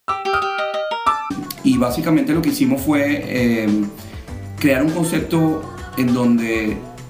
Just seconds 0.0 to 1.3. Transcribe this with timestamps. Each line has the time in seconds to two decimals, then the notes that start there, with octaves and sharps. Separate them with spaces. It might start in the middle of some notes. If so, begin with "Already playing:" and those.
0.08 G4 D6 E6
0.25 G4
0.33 D#6 F6
0.42 G4
0.58 D#5
0.74 D#5
0.91 A#4
1.06 A5 D6 E6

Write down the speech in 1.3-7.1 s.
y básicamente lo que hicimos fue eh, crear un concepto en donde